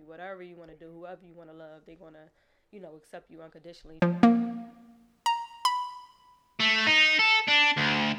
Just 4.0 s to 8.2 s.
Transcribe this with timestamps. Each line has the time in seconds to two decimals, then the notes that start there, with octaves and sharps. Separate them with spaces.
4.02 F3
4.23 A#3
5.26 A#5
5.65 B5
6.60 A3
6.86 D#4
7.19 A4
7.48 D4
7.77 D2